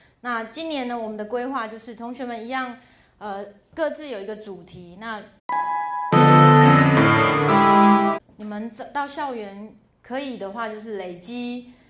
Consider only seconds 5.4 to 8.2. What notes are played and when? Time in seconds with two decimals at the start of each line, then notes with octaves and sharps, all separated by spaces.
5.49 G#5 B5
6.12 D3 F3 B3 A4 D#5
6.61 F2 C#4 A#6
6.97 A2 A#4
7.49 G#3 E4 G4 D6 E6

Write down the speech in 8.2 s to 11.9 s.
你们到校园可以的话，就是累积，